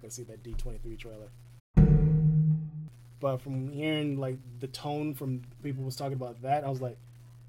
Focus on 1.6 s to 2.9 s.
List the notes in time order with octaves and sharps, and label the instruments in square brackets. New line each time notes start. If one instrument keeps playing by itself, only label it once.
[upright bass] D3 D#3